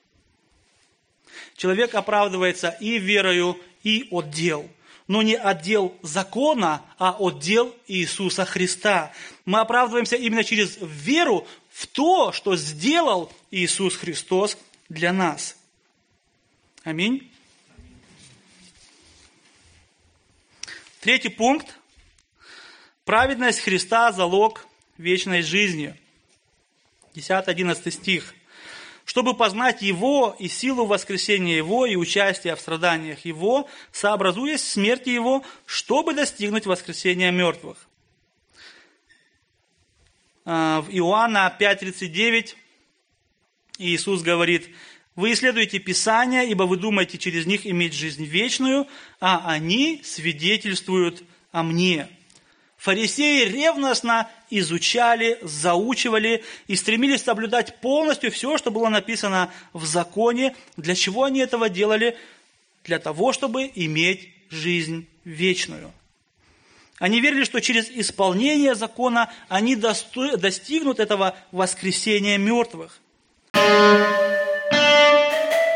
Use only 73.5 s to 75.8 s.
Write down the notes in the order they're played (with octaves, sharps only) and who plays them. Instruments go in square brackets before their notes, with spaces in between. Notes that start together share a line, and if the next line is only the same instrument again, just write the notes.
[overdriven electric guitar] G#3 [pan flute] D5
[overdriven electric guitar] D4
[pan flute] D#5
E5